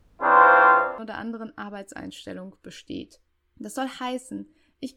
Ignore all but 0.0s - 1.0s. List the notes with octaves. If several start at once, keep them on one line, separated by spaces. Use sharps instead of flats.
C#3 E3 C4 D4 F4 C5